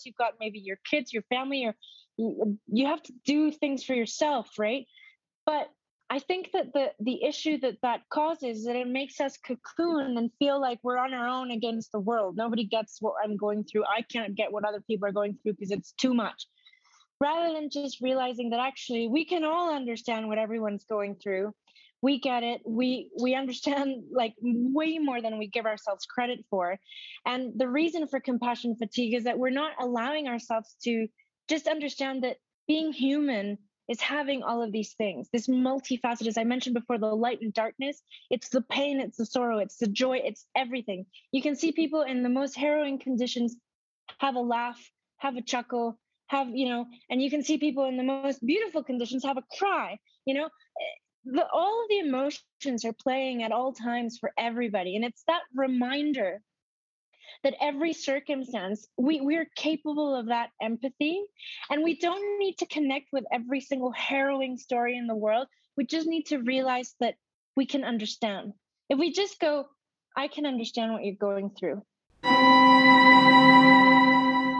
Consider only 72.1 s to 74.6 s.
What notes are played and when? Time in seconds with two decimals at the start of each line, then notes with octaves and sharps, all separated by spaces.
72.24 C4 B5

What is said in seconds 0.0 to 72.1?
You've got maybe your kids, your family, or you have to do things for yourself, right? But I think that the the issue that that causes is that it makes us cocoon and feel like we're on our own against the world. Nobody gets what I'm going through. I can't get what other people are going through because it's too much. Rather than just realizing that actually we can all understand what everyone's going through we get it. We we understand like way more than we give ourselves credit for. And the reason for compassion fatigue is that we're not allowing ourselves to just understand that being human is having all of these things this multifaceted as i mentioned before the light and darkness. It's the pain it's the sorrow it's the joy it's everything. You can see people in the most harrowing conditions have a laugh have a chuckle have you know and you can see people in the most beautiful conditions have a cry you know the, all of the emotions are playing at all times for everybody. And it's that reminder that every circumstance we we're capable of that empathy. And we don't need to connect with every single harrowing story in the world. We just need to realize that we can understand. If we just go i can understand what you're going through